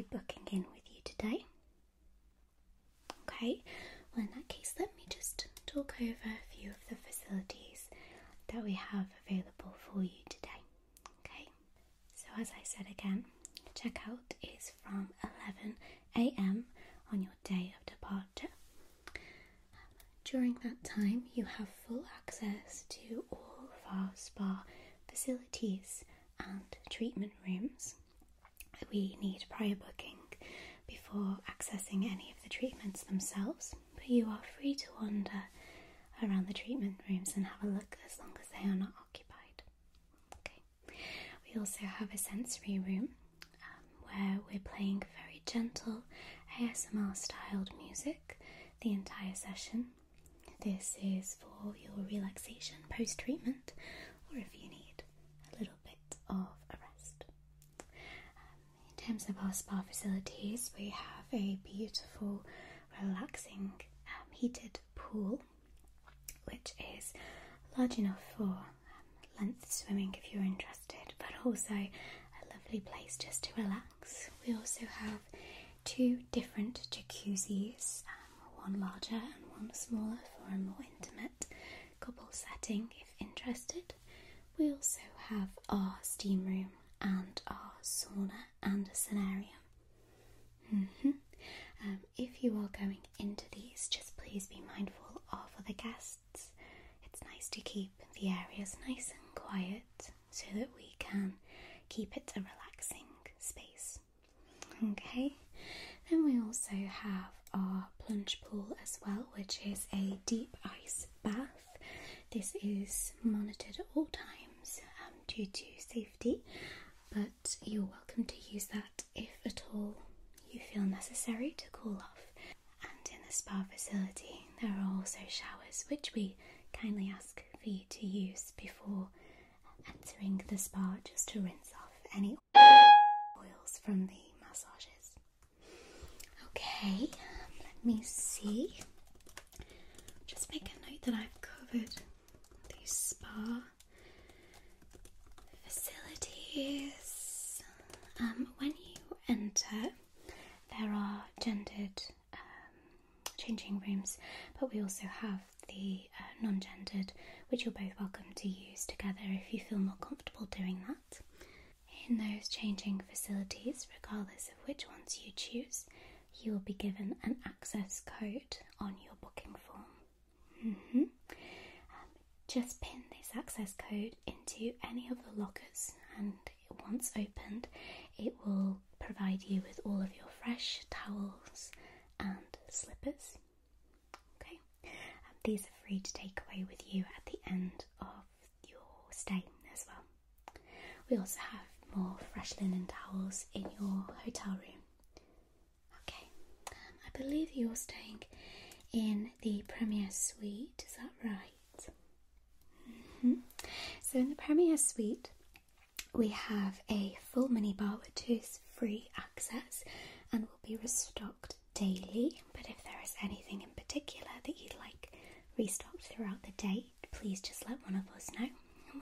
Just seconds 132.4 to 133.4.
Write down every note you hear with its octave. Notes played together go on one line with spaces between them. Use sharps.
G#5